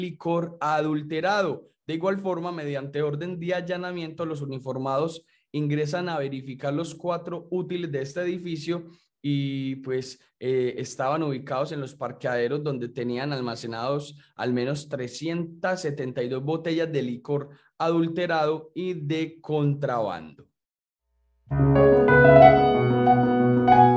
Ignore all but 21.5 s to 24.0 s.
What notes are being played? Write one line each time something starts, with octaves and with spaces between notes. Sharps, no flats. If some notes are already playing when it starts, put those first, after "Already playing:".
Already playing: C#2
C#3
G#3 C#5
B3
C#2 B4
C#3 E5
E5
G#3 F#5
B3
B2
B3
B2 F#5
B3
B2
B3
F#5
B2 G#5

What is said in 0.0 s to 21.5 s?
licor adulterado. De igual forma, mediante orden de allanamiento, los uniformados ingresan a verificar los cuatro útiles de este edificio y pues eh, estaban ubicados en los parqueaderos donde tenían almacenados al menos 372 botellas de licor adulterado y de contrabando.